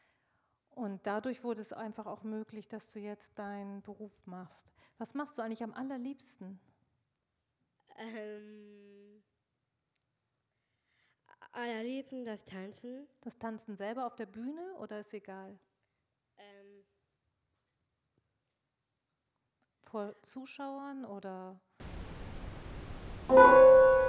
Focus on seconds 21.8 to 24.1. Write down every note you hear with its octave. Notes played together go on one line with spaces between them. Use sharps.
C4
B4
C#5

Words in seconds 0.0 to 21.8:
Und dadurch wurde es einfach auch möglich, dass du jetzt deinen Beruf machst. Was machst du eigentlich am allerliebsten? Ähm, allerliebsten das Tanzen. Das Tanzen selber auf der Bühne oder ist egal? Ähm, Vor Zuschauern oder